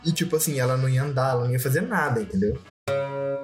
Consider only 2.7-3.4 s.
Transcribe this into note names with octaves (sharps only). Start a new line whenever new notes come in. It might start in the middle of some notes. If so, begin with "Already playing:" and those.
C#3